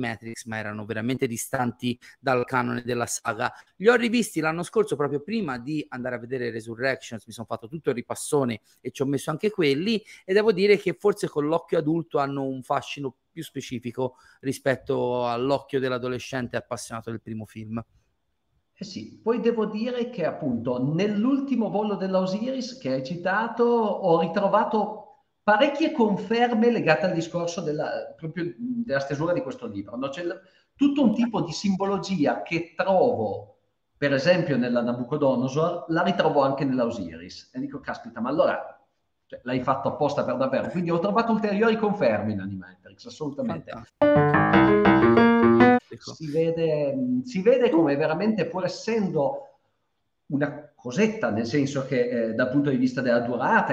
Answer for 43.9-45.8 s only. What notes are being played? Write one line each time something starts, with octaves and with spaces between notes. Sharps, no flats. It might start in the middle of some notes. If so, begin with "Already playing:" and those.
D4
D3
G#1
C2
G#3
C2
A#2
A#3
A#2
B3